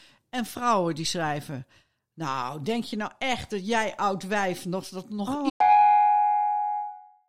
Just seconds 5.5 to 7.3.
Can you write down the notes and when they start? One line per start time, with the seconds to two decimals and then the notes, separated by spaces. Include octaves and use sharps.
5.60 F#5 G#5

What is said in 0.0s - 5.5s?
En vrouwen die schrijven, nou, denk je nou echt dat jij oud wijf nog, dat nog Oh.